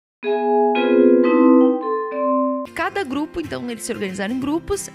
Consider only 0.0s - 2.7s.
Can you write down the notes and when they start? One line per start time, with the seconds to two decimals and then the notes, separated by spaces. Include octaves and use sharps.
0.23 B3 G#4 E5 G#5
0.75 B3 C4 F4 G#4 B4 C5
1.23 C4 D#4 E4 B4 A5 C6
1.61 G5
1.81 A4 C6
2.12 C4 D5 C6